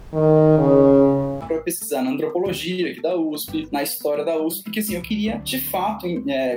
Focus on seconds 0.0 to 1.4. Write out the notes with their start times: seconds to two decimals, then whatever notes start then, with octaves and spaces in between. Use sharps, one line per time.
0.13 D#3
0.58 C#3